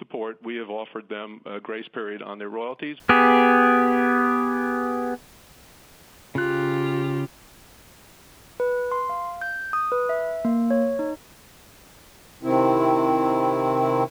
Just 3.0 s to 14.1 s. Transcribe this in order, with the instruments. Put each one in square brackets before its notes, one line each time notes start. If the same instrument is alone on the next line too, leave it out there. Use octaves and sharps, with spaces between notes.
[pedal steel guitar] B3 G4 G#4
[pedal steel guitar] C#3 F#6 [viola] F4 G4
[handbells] B4
C6
F5
G6
D#6
B4
E5
A#3
C#5
D#4
[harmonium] C3 D#3 C4 E4